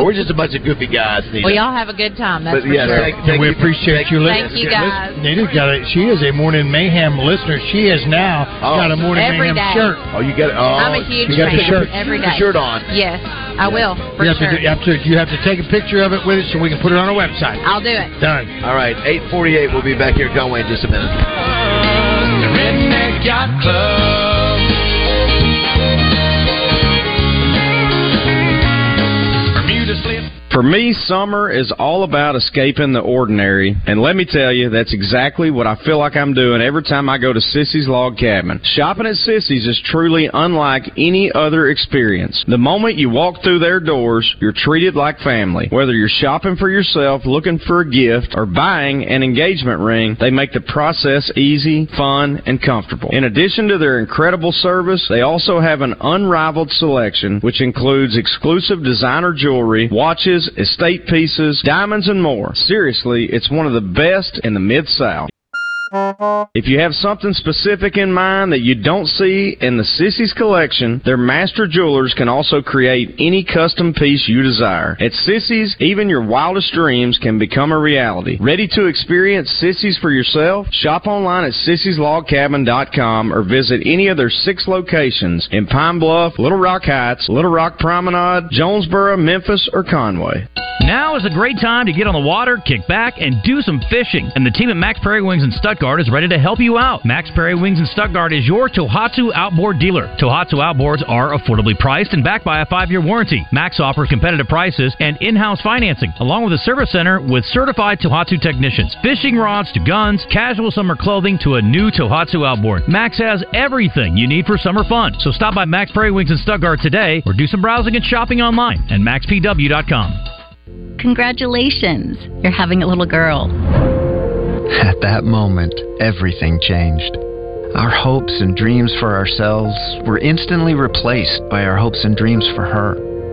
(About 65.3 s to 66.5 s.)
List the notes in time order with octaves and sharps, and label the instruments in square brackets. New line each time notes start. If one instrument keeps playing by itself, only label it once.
[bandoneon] F6
G3
G#3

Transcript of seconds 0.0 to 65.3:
We're just a bunch of goofy guys. Nita. We all have a good time. That's But, for yeah, sure. thank- And we appreciate you Thank listening. you, guys. Nita's got a, she is a Morning Mayhem listener. She has now Oh. got a Morning Every Mayhem day. shirt. Oh, you got it. Oh, I'm a huge you got the shirt. Every Put shirt on. Yes, I will for you, have sure. to do, you, have to, you have to take a picture of it with us so we can put it on our website. I'll do it. Done. All right, 8:48. We'll be back here, Conway, in just a minute. The Redneck Yacht Club. For me, summer is all about escaping the ordinary, and let me tell you, that's exactly what I feel like I'm doing every time I go to Sissy's Log Cabin. Shopping at Sissy's is truly unlike any other experience. The moment you walk through their doors, you're treated like family. Whether you're shopping for yourself, looking for a gift, or buying an engagement ring, they make the process easy, fun, and comfortable. In addition to their incredible service, they also have an unrivaled selection, which includes exclusive designer jewelry, watches, estate pieces, diamonds, and more. Seriously, it's one of the best in the Mid South.